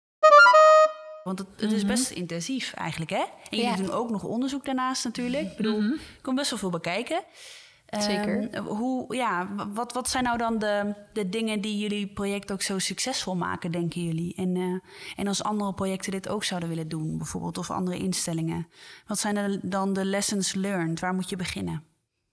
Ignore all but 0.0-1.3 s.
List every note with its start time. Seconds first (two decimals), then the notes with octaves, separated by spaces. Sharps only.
0.23 D#5
0.31 D5
0.38 F6
0.46 B5
0.54 D#5